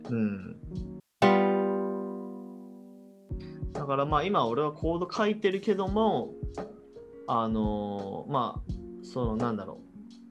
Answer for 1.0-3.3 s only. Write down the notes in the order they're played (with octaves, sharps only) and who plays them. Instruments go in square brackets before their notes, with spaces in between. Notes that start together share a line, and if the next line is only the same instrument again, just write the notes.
[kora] G3 B3 F4